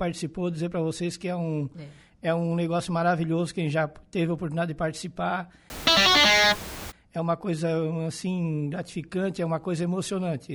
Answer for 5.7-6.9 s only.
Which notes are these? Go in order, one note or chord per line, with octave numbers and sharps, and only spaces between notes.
E4
G3
F#4
D4
G#3